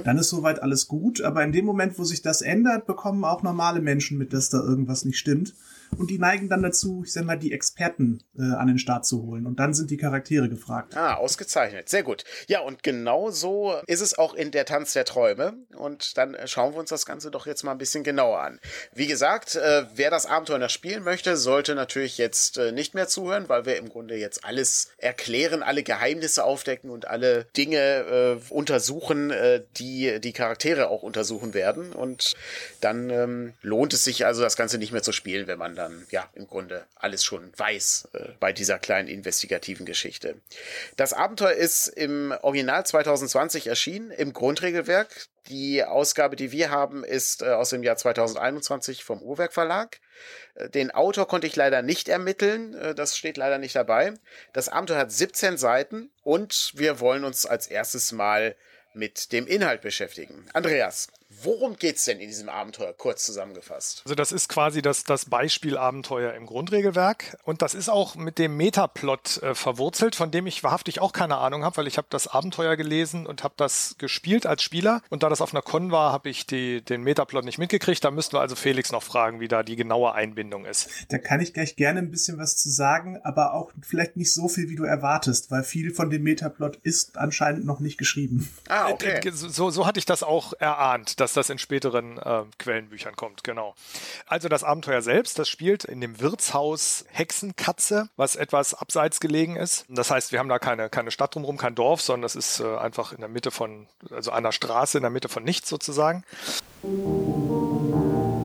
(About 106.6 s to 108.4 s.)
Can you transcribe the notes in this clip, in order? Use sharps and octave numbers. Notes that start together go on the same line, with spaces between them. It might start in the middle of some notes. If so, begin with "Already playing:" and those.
G3
D#2
D3
A#3
D3
D#2
A#1